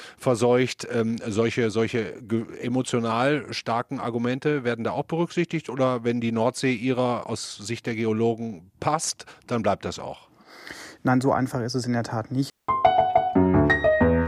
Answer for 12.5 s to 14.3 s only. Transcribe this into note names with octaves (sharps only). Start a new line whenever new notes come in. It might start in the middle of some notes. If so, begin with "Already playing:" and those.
C6
F#5
F#5
F#5
F#2
D2
A#6
D#5
E2